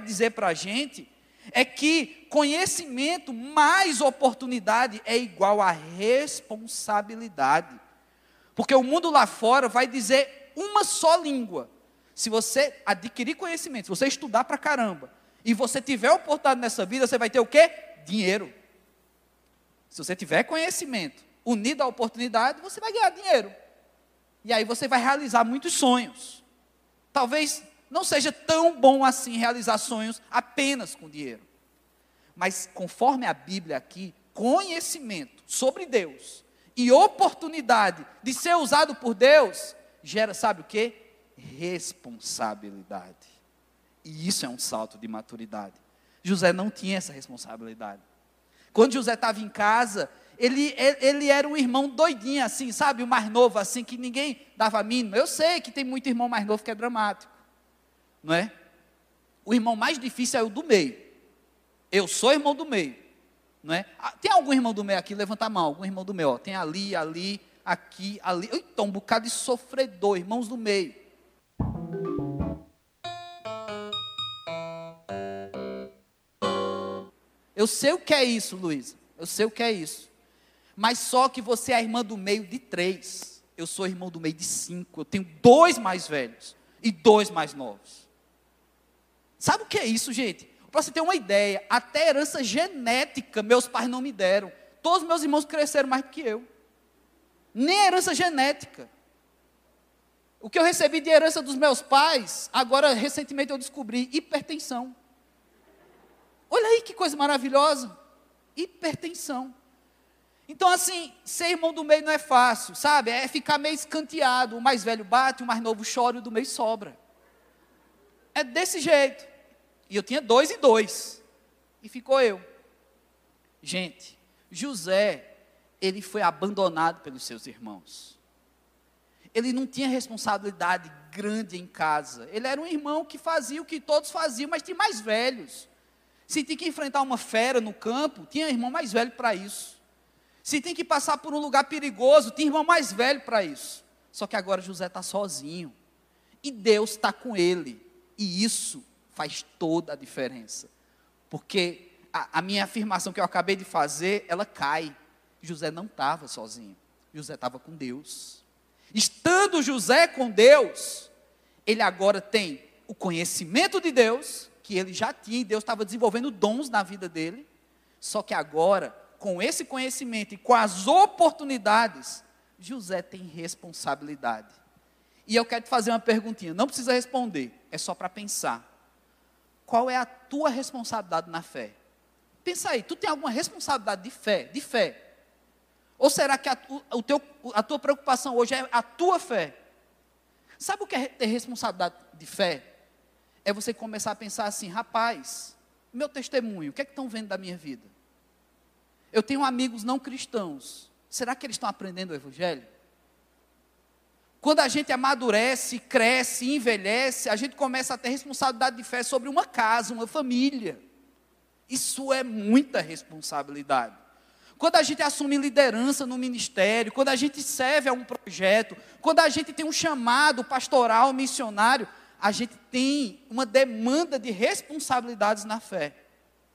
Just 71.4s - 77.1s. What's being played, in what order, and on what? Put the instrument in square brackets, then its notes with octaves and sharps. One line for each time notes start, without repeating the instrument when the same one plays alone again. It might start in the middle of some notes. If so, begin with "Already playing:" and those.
[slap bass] B1 F#2 D3 [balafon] A3
[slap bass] E3 F3
[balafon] G4
D4 F4 D6
[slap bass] C#3
[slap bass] D#2 A3 C#4 [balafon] F#3 D#4 E5
[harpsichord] F4
A3
G#3
D#6
D#6
E3
G2
C2
G2 C#4 F4 B4 B5 D6